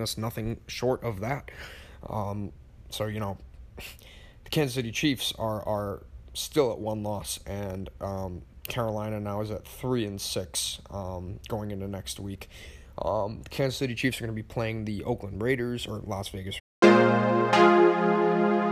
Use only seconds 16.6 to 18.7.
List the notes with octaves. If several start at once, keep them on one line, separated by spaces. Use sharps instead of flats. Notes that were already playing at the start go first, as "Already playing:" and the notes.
A#2 G#3 F4 C5
F3 G#3 F4 G#4